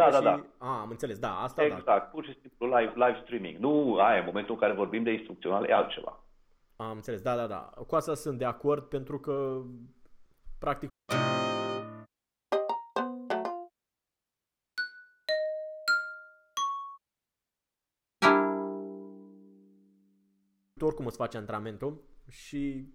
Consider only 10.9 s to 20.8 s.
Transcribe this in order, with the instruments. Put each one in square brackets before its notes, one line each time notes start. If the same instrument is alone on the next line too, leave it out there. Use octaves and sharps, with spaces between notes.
[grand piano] A2 D4 [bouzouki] C3 F3 [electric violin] D#5
[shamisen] G4 C5 D#5
A#5
B3 C5
F#3 A3
F4
[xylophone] F#6
D#5
F6
C#6
[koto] G3 D4 E4 G4 A#4 G#5